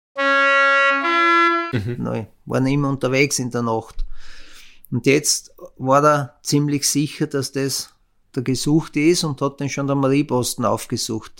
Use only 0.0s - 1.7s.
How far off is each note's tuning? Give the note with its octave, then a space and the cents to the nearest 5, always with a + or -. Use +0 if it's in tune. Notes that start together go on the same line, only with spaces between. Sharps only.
C#4 -5
E4 +45